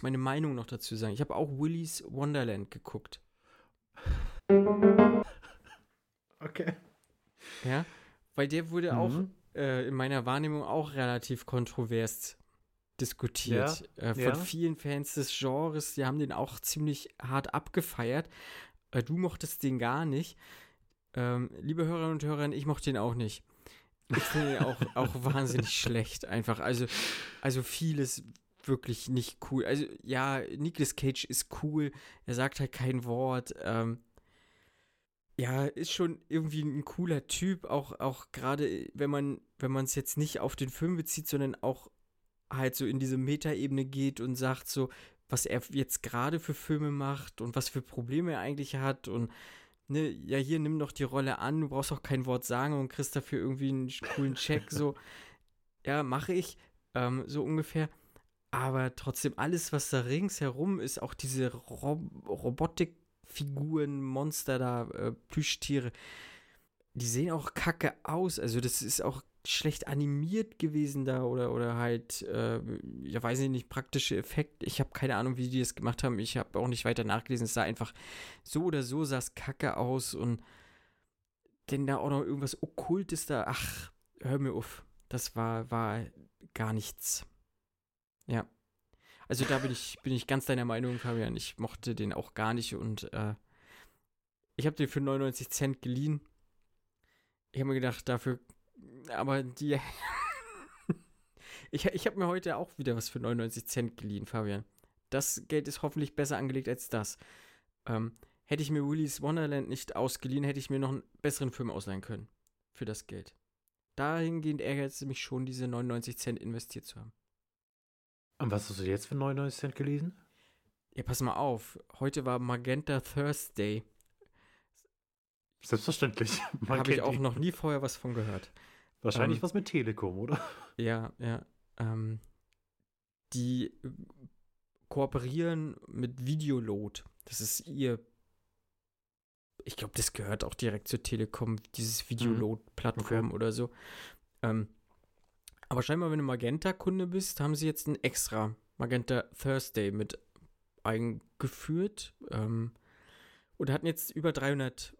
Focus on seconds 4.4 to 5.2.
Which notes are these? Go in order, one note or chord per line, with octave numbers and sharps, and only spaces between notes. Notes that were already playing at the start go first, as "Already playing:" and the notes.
G3
G#3
G3 A3
G#3 A#3